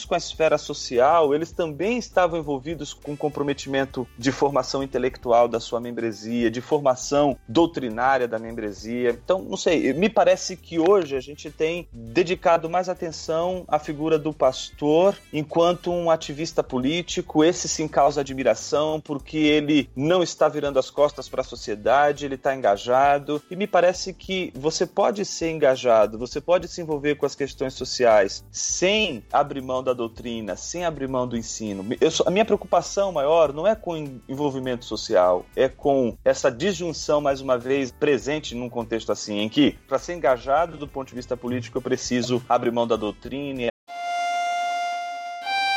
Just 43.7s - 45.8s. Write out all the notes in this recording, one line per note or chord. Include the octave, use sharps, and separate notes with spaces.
F5
G5